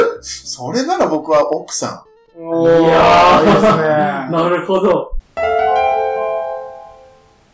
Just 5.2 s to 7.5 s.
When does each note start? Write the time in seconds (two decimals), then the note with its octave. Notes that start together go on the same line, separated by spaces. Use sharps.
5.37 E5
5.42 A4 F5
5.59 F#5
5.67 C5 E5 G#5 C6
5.76 G5
5.92 A4
6.16 C5 E5 G#5 C6